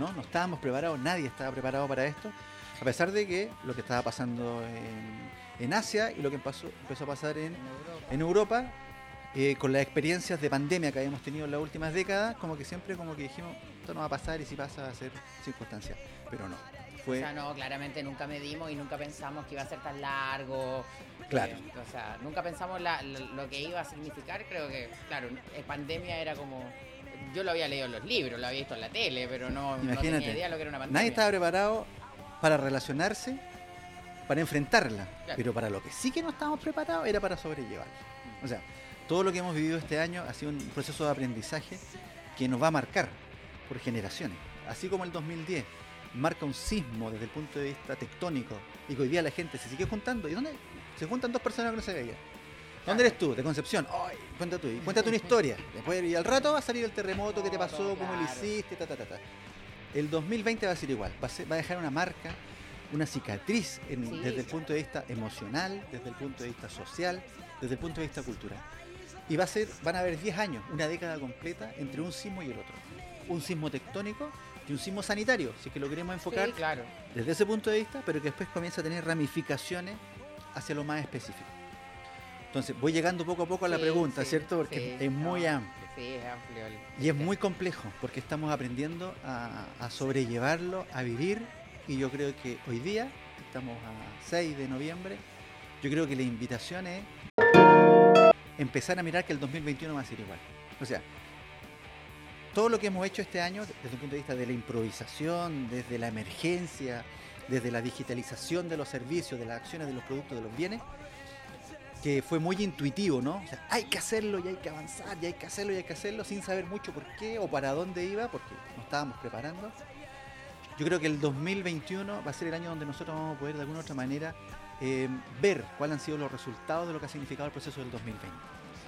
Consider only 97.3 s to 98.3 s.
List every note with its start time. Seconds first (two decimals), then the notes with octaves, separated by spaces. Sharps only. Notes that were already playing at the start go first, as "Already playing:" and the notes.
97.38 A#4 A6
97.54 D#3 F#3 A#3 F4 A#4
98.15 E5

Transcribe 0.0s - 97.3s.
¿no? No estábamos preparados, nadie estaba preparado para esto. A pesar de que lo que estaba pasando en, en Asia y lo que pasó- empezó a pasar en, en Europa, eh, con las experiencias de pandemia que habíamos tenido en las últimas décadas, como que siempre como que dijimos, esto no va a pasar y si pasa va a ser circunstancial. Pero no. Fue, O sea, no, claramente nunca medimos y nunca pensamos que iba a ser tan largo. Claro. Eh, o sea, nunca pensamos la- la- lo que iba a significar. Creo que, claro, pandemia era como. Yo lo había leído en los libros, lo había visto en la tele, pero no, no tenía idea de lo que era una pandemia. Nadie estaba preparado para relacionarse, para enfrentarla. Claro. Pero para lo que sí que no estábamos preparados era para sobrellevarla. O sea, todo lo que hemos vivido este año ha sido un proceso de aprendizaje que nos va a marcar por generaciones. Así como el 2010 marca un sismo desde el punto de vista tectónico y que hoy día la gente se sigue juntando. ¿Y dónde? Se juntan dos personas que no se veían. ¿Dónde eres tú? De Concepción. Ay, cuenta tú. Cuéntate una historia. Después, y al rato va a salir el terremoto, qué te pasó, cómo lo hiciste, ta, ta, ta, ta. El 2020 va a ser igual. Va a, ser- va a dejar una marca, una cicatriz en- Sí. desde el punto de vista emocional, desde el punto de vista social, desde el punto de vista cultural. Y va a ser, van a haber 10 años, una década completa entre un sismo y el otro. Un sismo tectónico y un sismo sanitario, si es que lo queremos enfocar Sí, claro. desde ese punto de vista, pero que después comienza a tener ramificaciones hacia lo más específico. Entonces, voy llegando poco a poco a la Sí, pregunta, sí, ¿cierto? Porque es muy no, amplio. Sí, es amplio. el- Y es muy complejo, porque estamos aprendiendo a, a sobrellevarlo, a vivir, y yo creo que hoy día, estamos a 6 de noviembre, yo creo que la invitación es